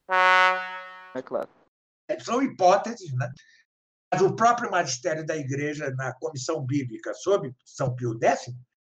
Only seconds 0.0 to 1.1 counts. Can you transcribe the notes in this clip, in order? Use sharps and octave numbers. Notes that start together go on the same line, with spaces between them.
F#3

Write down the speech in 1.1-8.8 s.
É claro. É, são hipóteses, né? Mas o próprio magistério da igreja, na comissão bíblica sobre São Pio X,